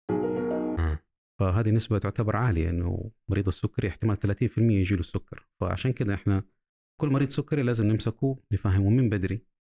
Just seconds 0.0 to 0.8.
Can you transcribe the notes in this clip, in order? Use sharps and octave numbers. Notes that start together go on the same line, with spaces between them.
B1 G#4
A#4
B2 A#4
D#4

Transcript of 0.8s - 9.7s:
فهذه نسبة تعتبر عالية إنه مريض السكري احتمال 30% يجي له السكر. فعشان كذا إحنا كل مريض سكري لازم نمسكه نفهمه من بدري